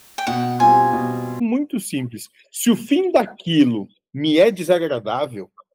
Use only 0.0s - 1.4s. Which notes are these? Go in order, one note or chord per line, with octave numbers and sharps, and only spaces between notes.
G5
B2 F#5
G3 C4 F4 G#5
B2